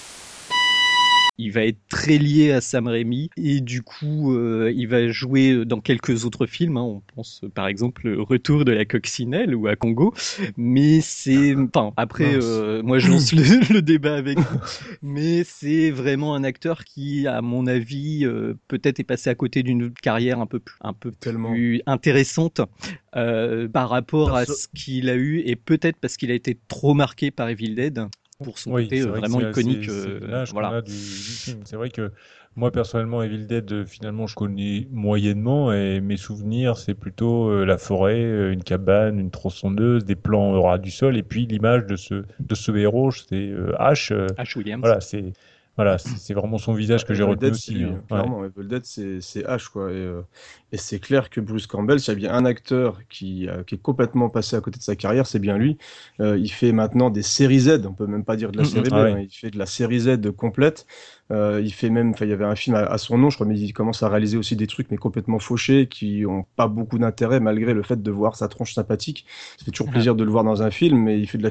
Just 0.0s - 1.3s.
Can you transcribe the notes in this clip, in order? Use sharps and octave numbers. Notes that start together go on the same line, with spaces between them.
B5